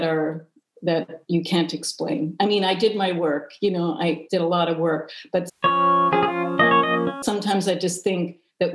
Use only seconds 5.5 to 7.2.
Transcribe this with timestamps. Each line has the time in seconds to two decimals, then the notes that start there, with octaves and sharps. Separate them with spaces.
5.64 F3 C#4 C#5
6.12 F3 C#4 G#4
6.23 G#4
6.28 F4
6.59 F3 A#3 C#4 D#5
6.71 C#5
6.83 D#5
7.07 C#4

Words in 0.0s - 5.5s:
are that you can't explain. I mean, I did my work, you know, I did a lot of work, but